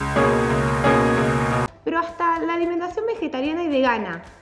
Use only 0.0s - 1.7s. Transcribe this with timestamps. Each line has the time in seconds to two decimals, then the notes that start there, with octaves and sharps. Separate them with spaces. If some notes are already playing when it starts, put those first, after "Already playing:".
Already playing: C#2
0.16 B2 A#3 C#4 G#4
0.50 C#2
0.84 B2 A#3 C#4 G#4
1.18 C#2
1.51 B2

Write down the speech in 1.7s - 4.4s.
pero hasta la alimentación vegetariana y vegana,